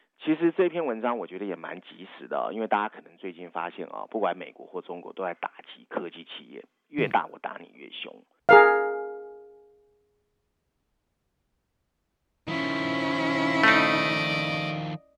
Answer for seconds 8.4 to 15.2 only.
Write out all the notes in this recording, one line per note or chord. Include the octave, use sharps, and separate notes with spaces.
G#4 A#4 F5
D#3 F3 C#4 E4
A3 D#4 D5 D#5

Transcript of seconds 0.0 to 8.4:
其实这篇文章我觉得也蛮及时的，因为大家可能最近发现啊，不管美国或中国都在打击科技企业，越大我打你越凶。